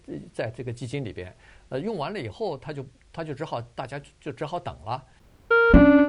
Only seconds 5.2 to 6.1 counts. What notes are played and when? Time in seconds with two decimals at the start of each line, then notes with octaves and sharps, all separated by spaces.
5.51 A#4
5.74 C#4 D4